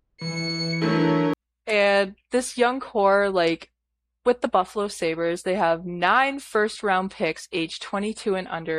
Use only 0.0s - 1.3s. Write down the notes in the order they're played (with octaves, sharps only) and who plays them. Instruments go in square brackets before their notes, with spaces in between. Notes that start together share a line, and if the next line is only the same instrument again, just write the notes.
[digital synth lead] E3 [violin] C#7
[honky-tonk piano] F#3 A3 E4 [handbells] D4 A4 [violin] A#4 C#5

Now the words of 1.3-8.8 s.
And this young core, like with the Buffalo Sabres, they have nine first round picks aged 22 and under